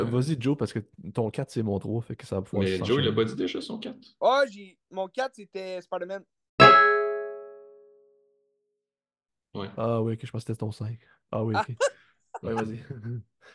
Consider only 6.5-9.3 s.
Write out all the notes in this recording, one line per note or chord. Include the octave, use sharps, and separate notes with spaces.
G#4 C#5 E5